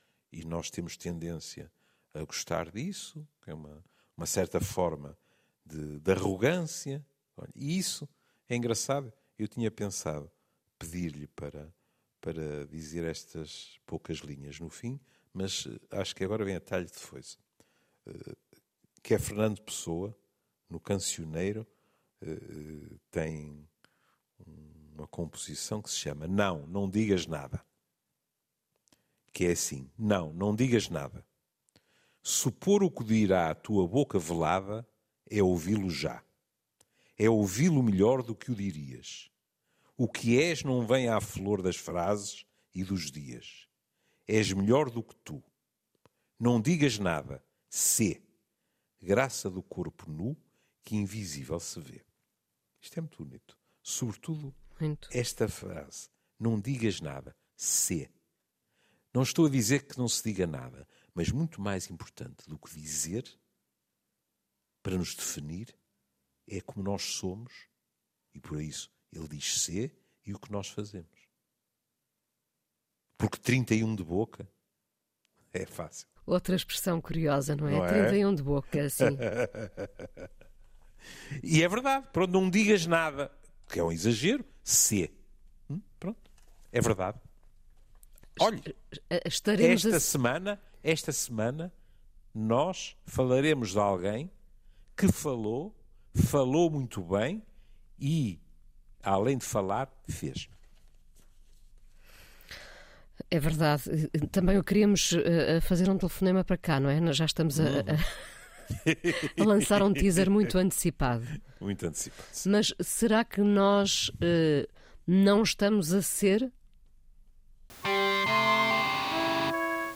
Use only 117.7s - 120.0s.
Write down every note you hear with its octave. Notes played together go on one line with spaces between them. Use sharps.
G3 G4 C6
C3 A3
C#3 G4
E4
C#5